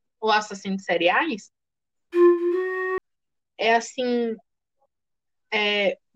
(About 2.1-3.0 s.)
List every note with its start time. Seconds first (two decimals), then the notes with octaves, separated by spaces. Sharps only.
2.13 F4
2.39 F4
2.50 F#4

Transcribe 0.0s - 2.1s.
ou assassinos seriais,